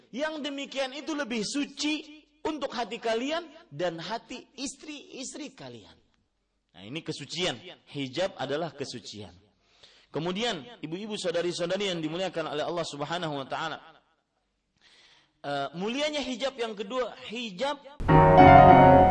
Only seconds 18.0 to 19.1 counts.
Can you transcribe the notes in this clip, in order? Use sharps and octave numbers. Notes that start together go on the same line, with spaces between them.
F#2 D#3 F#3
F#2 C#3 F#3 F#5
F5
D#5
F2 C#3 F#3 F#5